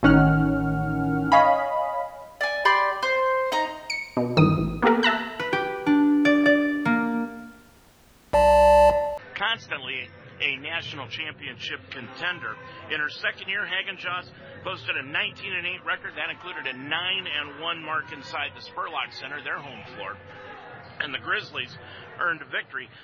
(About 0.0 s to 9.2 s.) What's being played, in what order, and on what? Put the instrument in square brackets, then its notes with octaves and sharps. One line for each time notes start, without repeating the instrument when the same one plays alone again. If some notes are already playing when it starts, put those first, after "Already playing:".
[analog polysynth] A1 D#3 C#4 F#5 F6
C#5 D#5 F5 G#5 B5
[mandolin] D5 G#5
G4 D5 B5 C6
C5
D#4 D#5 A#5
[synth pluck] C#7
B2
G1 D#2 D#3 E3 D#6
A1
A#3 B3 G4 A4 A#4
E5 A5 A#5 F#6
[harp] B4
G4
D4
D5
D5
A#3
[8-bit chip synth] B1 D5 A5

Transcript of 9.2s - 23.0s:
constantly a national championship contender. In her second year, Hagen-Joss posted a 19 and 8 record. That included a 9 and 1 mark inside the Spurlock Center, their home floor. And the Grizzlies earned victory